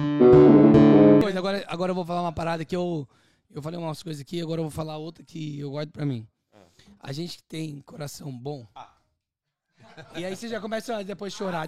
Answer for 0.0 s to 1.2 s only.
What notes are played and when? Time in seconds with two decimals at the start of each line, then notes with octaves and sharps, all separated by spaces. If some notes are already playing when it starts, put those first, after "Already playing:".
Already playing: D3
0.20 B2
0.33 D3
0.47 A2
0.55 G#2
0.62 A2
0.74 A2 D3
0.93 G#2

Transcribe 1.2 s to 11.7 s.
coisa. né? Agora, agora eu vou falar uma parada que eu. Eu falei umas coisas aqui, agora eu vou falar outra que eu guardo pra mim. A gente que tem coração bom. E aí você já começa a depois chorar.